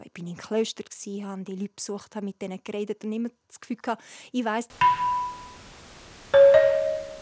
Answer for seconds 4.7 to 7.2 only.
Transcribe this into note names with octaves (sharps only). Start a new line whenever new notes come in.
B5
C#5
D#5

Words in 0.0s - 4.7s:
Ich bin in Klöster, habe die Leute besucht, habe mit denen geredet und immer das Gefühl gehabt, ich weiß